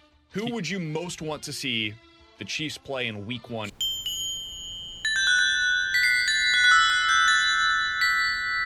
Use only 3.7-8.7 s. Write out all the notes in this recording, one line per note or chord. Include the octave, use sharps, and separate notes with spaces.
G7
F#7
A6
G6
F#6
G6
B6
C7
A6
F#6
F#6
E6
F#6
G6
A6
B6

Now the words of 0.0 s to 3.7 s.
Who would you most want to see the Chiefs play in week one?